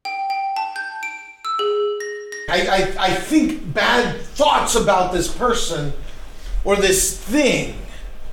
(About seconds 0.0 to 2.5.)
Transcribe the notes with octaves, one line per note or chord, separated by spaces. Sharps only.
G5
G5
A5
G6
D7
E6
G#4
A#6
A#6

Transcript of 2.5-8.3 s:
I, I, I think bad thoughts about this person or this thing.